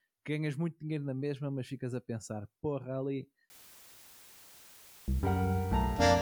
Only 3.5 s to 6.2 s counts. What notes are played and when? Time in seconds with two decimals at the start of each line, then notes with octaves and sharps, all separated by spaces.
5.08 C2
5.23 F#2 G3 A#4 F#5
5.72 B1 A2 A5 A#5
5.99 F2 A#3 D4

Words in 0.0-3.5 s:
Ganhas muito dinheiro na mesma, mas ficas a pensar: porra, ali